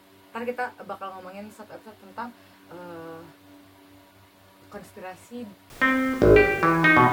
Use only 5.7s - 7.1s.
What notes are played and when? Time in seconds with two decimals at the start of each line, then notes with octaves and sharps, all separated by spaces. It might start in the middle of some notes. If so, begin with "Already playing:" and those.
5.82 C4
6.22 G#1
6.36 G4
6.63 E3
6.84 D#4
6.97 B2